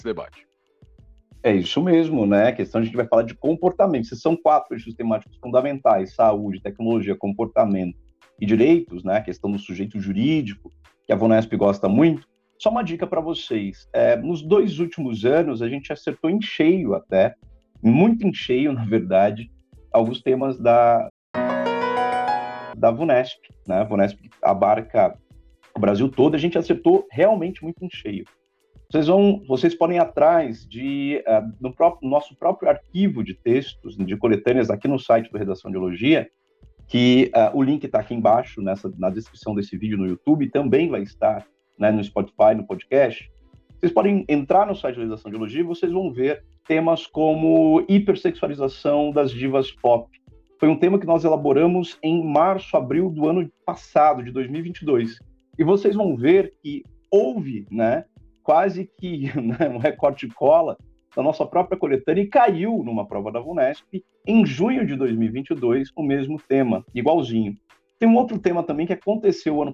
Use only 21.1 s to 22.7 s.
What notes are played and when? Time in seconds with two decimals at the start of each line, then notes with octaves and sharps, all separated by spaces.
21.34 B2 F#3 B3 D#5
21.49 C#5
21.66 A#4
21.81 B4
21.97 F#5
22.12 F#5
22.28 G#5